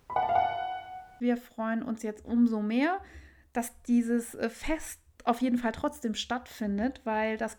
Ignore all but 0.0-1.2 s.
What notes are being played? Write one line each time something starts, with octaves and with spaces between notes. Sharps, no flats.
B5
F#5
A5
F5
F#5